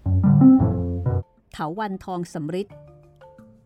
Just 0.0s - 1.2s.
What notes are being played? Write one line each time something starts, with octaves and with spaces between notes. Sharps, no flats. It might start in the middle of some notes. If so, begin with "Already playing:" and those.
F#2
A2 D3 G3
C4
A#1 F2 A2 E3
F2
F#2 B2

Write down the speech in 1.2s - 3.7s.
เถาวันทองสำริด